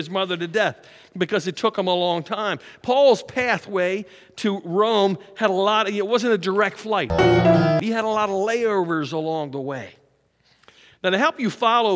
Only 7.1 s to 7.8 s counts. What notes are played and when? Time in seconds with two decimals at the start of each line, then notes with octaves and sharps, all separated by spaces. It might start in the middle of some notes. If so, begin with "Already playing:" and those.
Already playing: E2
7.19 A#1 F#4
7.36 A#1
7.45 E4
7.54 D#3